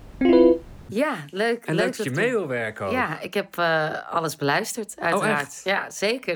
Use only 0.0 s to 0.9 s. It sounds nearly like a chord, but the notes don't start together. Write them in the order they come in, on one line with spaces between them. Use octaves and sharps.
C4 F4 E4 B4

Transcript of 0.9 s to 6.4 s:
Ja, leuk. En leuk, dat je mee wil werken ook. Ja, ik heb uh, alles beluisterd, Oh, uiteraard. ja, zeker.